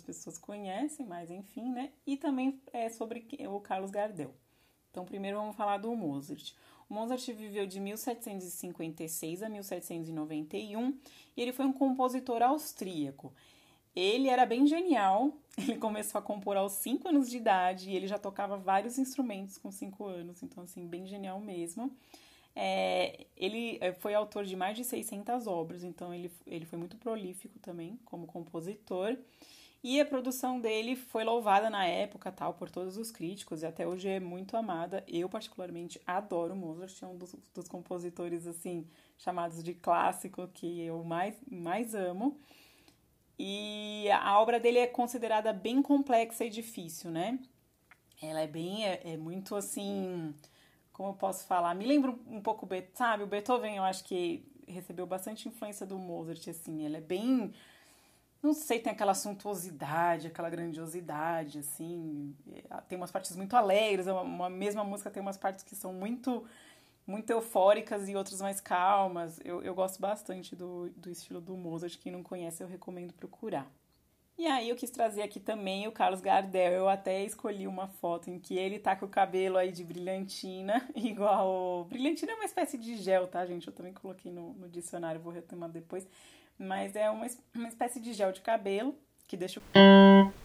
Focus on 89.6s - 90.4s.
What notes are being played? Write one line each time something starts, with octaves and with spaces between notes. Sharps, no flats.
G3